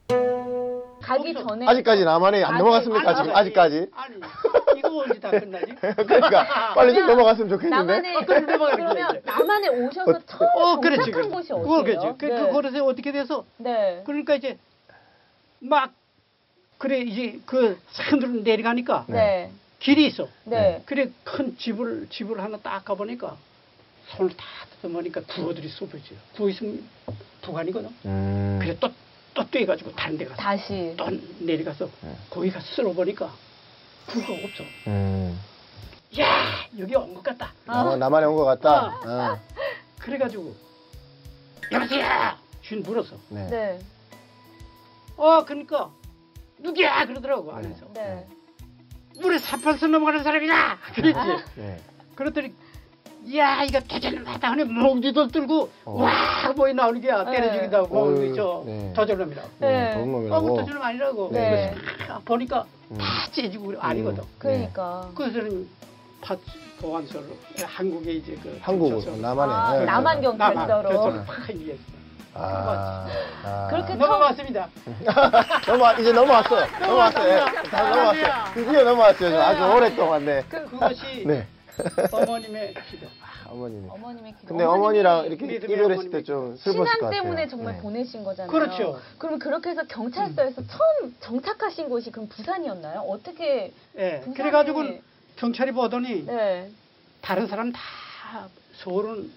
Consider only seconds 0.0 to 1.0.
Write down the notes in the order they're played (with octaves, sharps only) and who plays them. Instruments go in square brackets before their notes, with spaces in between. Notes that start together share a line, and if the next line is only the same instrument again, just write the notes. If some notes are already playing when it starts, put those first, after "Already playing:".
[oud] B3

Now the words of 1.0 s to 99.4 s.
가기 거기서- 전에 아직까지 남한에 안 아직- 넘어갔습니까? 지금 아직까지? 아니 이거 언제 다 끝나지? 그러니까 빨리 좀 넘어갔으면 좋겠는데. 남한에 아, 그럼 넘어가는 그러면 이제. 남한에 오셔서 어, 처음 어 그렇지 정착한 그렇지 곳이 어디예요? 그렇지 그, 네. 그 거기서 어떻게 돼서 네. 그러니까 이제 막 그래 이제 그 산으로 내려가니까 네. 길이 있어 네. 그래 큰 집을 집을 하나 딱 가보니까 손을 다 뜯어보니까 구호들이 쏟아져. 구호 있으면 부관이거든. 음. 그래 또또 뛰어가지고 다른 데 가서 다시. 또 내려가서 네. 거기 가서 쓸어보니까 구가 없어. 음. 야 여기 온것 같다. 남, 남한에 온것 같다. 아. 어. 그래가지고 여보세요. 신 불었어. 네. 네. 어 그러니까 누구야 그러더라고 안에서. 네. 물에 48선 넘어가는 사람이다. 그랬지. 네. 그랬더니 야 이거 도전하다 하니 몽디도 들고 어. 와 뭐이 나오는 게야 네. 때려주기도 하고 어휴, 저 네. 도전놈이라고 네. 어 놈이라고. 도전놈 아니라고 네. 아, 보니까 음. 다 째지고 아니거든 음. 그러니까. 그래서는 파 보안소로 한국에 이제 그 한국. 남한에. 아, 네. 남한 경찰서로. 팍 이게 아. 아. 그렇게 넘어갔습니다 넘어 이제 넘어왔어요. 넘어왔어요. 예. 다 넘어왔어요. 드디어 넘어왔어요. 저 아주 오랫동안 네. 그것이 네. 어머님의 기도 아, 어머님이. 어머님의 기도. 근데 어머니랑 이렇게 이별했을 때좀 슬펐을 것 신앙 같아요. 때문에 정말 네. 보내신 거잖아요. 그렇죠. 그럼 그렇게 해서 경찰서에서 처음 정착하신 곳이 그럼 부산이었나요? 어떻게? 예 부산에- 그래가지고 경찰이 보더니 네. 다른 사람 다 서울은